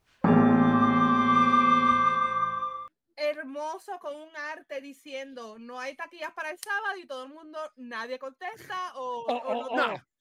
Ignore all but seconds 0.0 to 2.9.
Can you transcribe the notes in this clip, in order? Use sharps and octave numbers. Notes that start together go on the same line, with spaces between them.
A1 A#3 B3 G#4 C5 D6